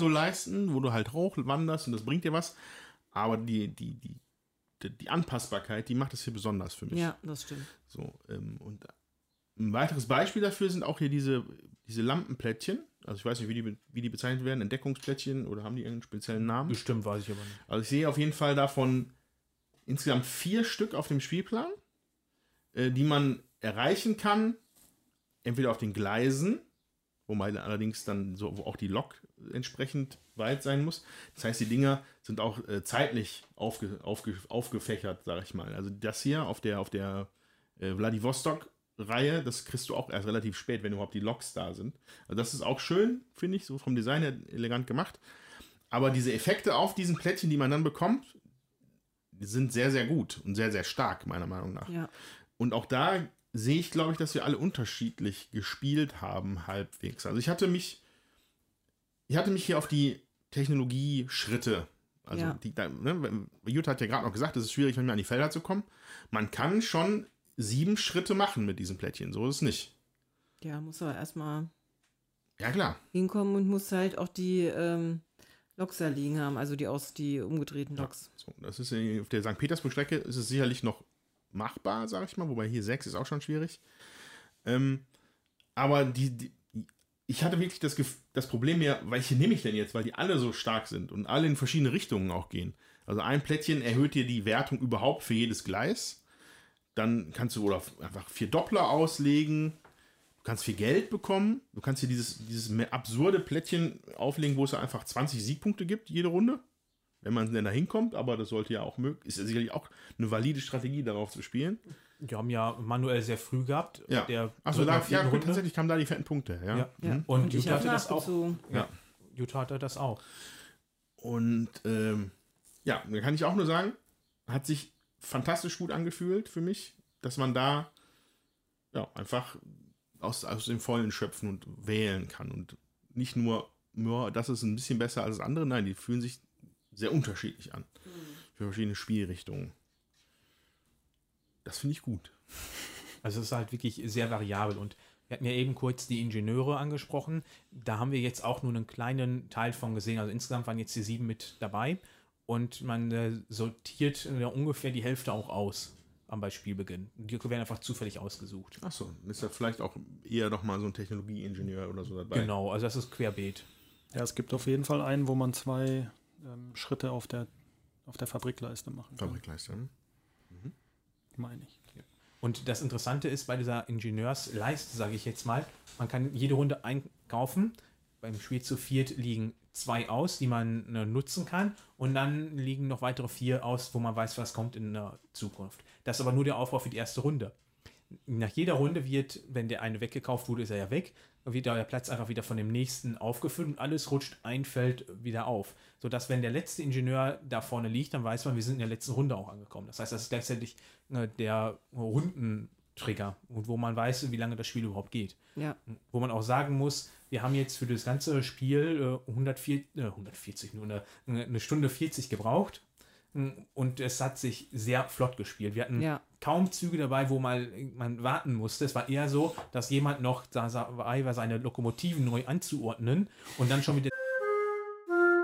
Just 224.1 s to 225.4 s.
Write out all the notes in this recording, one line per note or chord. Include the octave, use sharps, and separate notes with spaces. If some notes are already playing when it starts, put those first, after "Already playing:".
Already playing: C5
G#4
F4